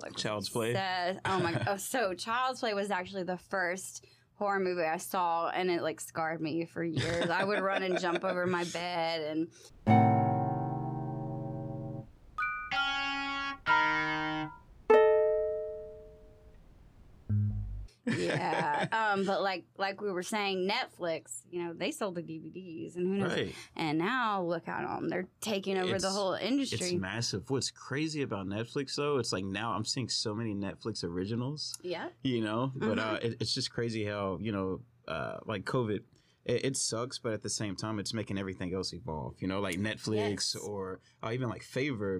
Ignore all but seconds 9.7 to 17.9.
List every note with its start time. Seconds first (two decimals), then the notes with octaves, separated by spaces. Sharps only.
9.87 A2 C3 D#3 F#5
12.38 D#6 F#6 D7
12.72 C#4 G5 F6
13.67 D#3 A#5 B5 F6
14.90 A4 D#5
17.30 G#2
17.50 G1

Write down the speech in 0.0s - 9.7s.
Like Child's Play? says- oh my god! Oh, so Child's Play was actually the first horror movie I saw, and it like scarred me for years. I would run and jump over my bed, and